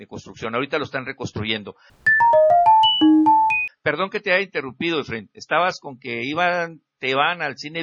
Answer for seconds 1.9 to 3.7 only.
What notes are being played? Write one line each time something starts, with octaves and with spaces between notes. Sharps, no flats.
A6
A#5
D#5
F5
A5
F#7
D#4
A5
D#7